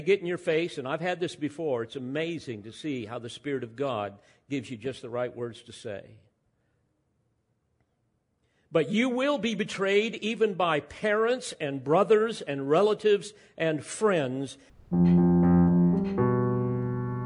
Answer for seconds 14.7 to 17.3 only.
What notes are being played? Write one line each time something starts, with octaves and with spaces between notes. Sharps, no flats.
F2 F3
F2
F2
F2
G3
B2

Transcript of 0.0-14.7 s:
get in your face, and I've had this before, it's amazing to see how the Spirit of God gives you just the right words to say. But you will be betrayed even by parents and brothers and relatives and friends,